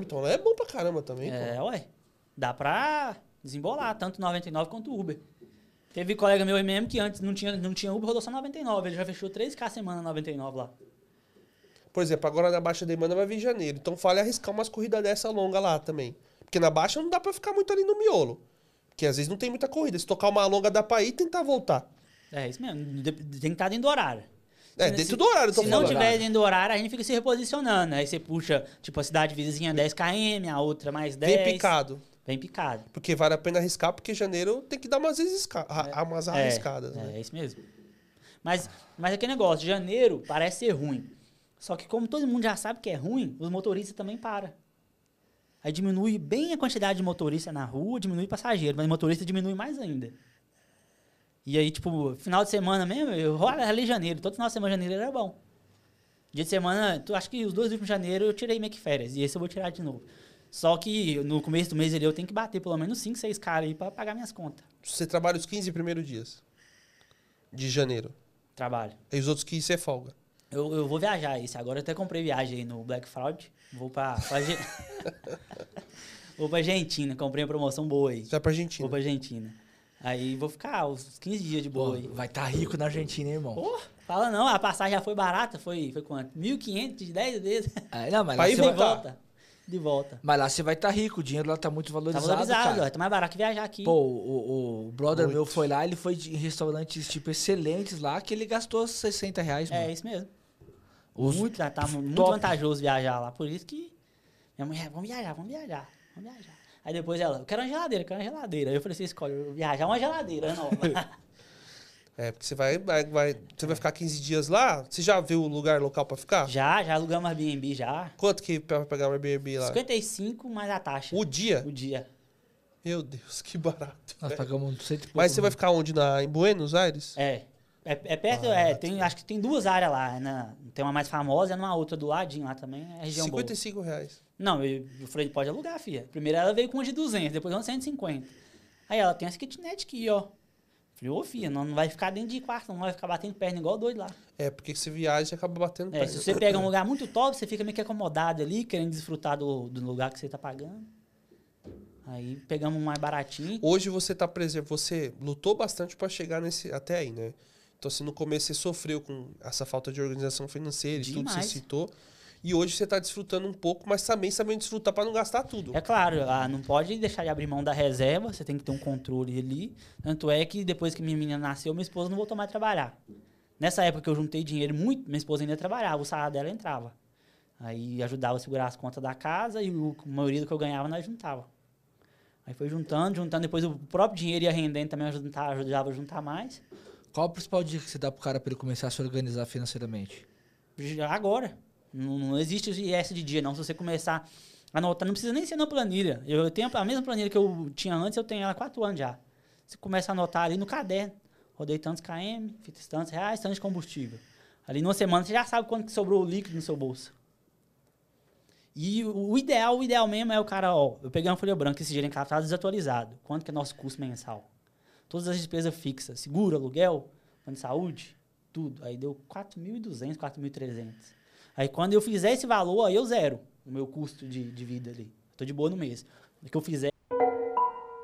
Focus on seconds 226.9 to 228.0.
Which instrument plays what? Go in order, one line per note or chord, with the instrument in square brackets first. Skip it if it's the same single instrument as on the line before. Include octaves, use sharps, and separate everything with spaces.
[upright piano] B4
[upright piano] A#4 [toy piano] F#5
[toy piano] B5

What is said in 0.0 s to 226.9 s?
então é bom pra caramba também, pô. É, ué. Dá pra desembolar, tanto 99 quanto Uber. Teve colega meu mesmo que antes não tinha, não tinha Uber, rodou só 99. Ele já fechou 3K a semana 99 lá. Por exemplo, agora na baixa demanda vai vir janeiro. Então fale arriscar umas corridas dessa longa lá também. Porque na baixa não dá pra ficar muito ali no miolo. Porque às vezes não tem muita corrida. Se tocar uma longa dá pra ir e tentar voltar. É isso mesmo. Tem que estar dentro do horário. É, dentro se- do horário, Se não tiver dentro do horário, a gente fica se reposicionando. Aí você puxa, tipo, a cidade vizinha 10 km, a outra mais 10. Vem picado. Bem picado. Porque vale a pena arriscar, porque janeiro tem que dar umas, esca... a- umas É, arriscadas. É, né? é isso mesmo. Mas, mas aquele negócio, janeiro parece ser ruim. Só que como todo mundo já sabe que é ruim, os motoristas também param. Aí diminui bem a quantidade de motorista na rua, diminui passageiro, mas motorista diminui mais ainda. E aí, tipo, final de semana mesmo, eu olha ali janeiro, todo final de semana janeiro era bom. Dia de semana, tu acho que os dois últimos de janeiro eu tirei meio que férias, e esse eu vou tirar de novo. Só que no começo do mês ali eu tenho que bater pelo menos 5, 6 caras aí pra pagar minhas contas. Você trabalha os 15 primeiros dias de janeiro. Trabalho. E os outros 15 você folga. Eu, eu vou viajar esse. Agora eu até comprei viagem aí no Black Fraud. Vou pra. pra vou pra Argentina. Comprei uma promoção boa aí. Você vai pra Argentina. Vou pra Argentina. Aí vou ficar uns 15 dias de boa aí. Vai estar tá rico na Argentina, hein, irmão? Pô, fala não, a passagem já foi barata. Foi, foi quanto? 1.500 de 10 vezes. É, não, mas Pra ir voltar. volta. De volta. mas lá você vai estar rico, o dinheiro lá tá muito Tá valorizado, valorizado, cara. ó. Tá mais barato que viajar aqui. Pô, o, o brother Muito. meu foi lá, ele foi em restaurantes, tipo, excelentes lá, que ele gastou 60 reais, é mano. isso mesmo. Os- muito, tá, tá muito top. vantajoso viajar lá. Por isso que minha mulher, vamos viajar, vamos viajar, vamos viajar. Aí depois ela, eu quero uma geladeira, eu quero uma geladeira. Aí eu falei, você escolhe, eu viajar uma geladeira nova. É, porque você vai, vai, vai- Você vai ficar 15 dias lá. Você já viu o lugar local pra ficar? já, já alugamos Airbnb já. Quanto que pra pegar um Airbnb lá? 55 mais a taxa. O dia? O dia. Meu Deus, que barato. Nós pagamos cento e pouco. Mas você vai mil. ficar onde? Na, em Buenos Aires? É. É, é perto, é, tem, acho que tem duas áreas lá. Na, tem uma mais famosa e uma outra do ladinho lá também. É região boa. 55 reais. Não, eu, eu falei, pode alugar, filha. Primeiro ela veio com uma de 200, depois uma de 150. Aí ela tem essa kitnet aqui, ó. Falei, ô filha, não, não vai ficar dentro de quarto, não vai ficar batendo perna igual doido lá. É, porque você viaja e acaba batendo É, perna. se você pega um lugar muito top, você fica meio que acomodado ali, querendo desfrutar do, do lugar que você tá pagando. Aí pegamos um mais baratinho. Hoje você tá preservado, você lutou bastante pra chegar nesse até aí, né? Então assim, no começo você sofreu com essa falta de organização financeira e tudo, você Demais. citou. E hoje você tá desfrutando um pouco, mas também sabendo desfrutar pra não gastar tudo. É claro, ah, não pode deixar de abrir mão da reserva, você tem que ter um controle ali. Tanto é que depois que minha menina nasceu, minha esposa não voltou mais a trabalhar. Nessa época que eu juntei dinheiro muito, minha esposa ainda trabalhava, o salário dela entrava. Aí ajudava a segurar as contas da casa e o, a maioria do que eu ganhava nós juntava. Aí foi juntando, juntando, depois o próprio dinheiro ia rendendo também ajudava, ajudava a juntar mais. Qual a principal dica que você dá pro cara pra ele começar a se organizar financeiramente? Agora. Não, não existe esse de dia, não. Se você começar a anotar, não precisa nem ser na planilha. Eu tenho a mesma planilha que eu tinha antes, eu tenho ela há quatro anos já. Você começa a anotar ali no caderno. Rodei tantos KM, fiz tantos reais, tantos de combustível. Ali numa semana você já sabe quanto que sobrou líquido no seu bolso. E o o ideal, o ideal mesmo é o cara, ó, eu peguei uma folha branca esse dinheiro em casa, tá desatualizado. Quanto que é nosso custo mensal? Todas as despesas fixas, seguro, aluguel, plano de saúde, tudo. Aí deu 4.200, 4.300. Aí quando eu fizer esse valor, aí eu zero o meu custo de, de vida ali. Tô de boa no mês. O que eu fizer